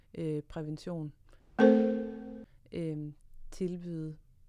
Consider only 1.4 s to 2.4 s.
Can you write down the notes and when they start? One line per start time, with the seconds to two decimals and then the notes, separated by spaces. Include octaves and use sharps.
1.59 A3 C4 A4 A#4 C5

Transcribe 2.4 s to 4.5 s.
øh, tilbyde